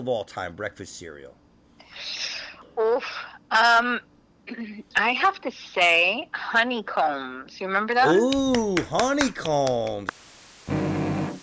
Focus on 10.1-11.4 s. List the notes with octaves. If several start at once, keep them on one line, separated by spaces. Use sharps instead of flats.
G1 F#2 D#3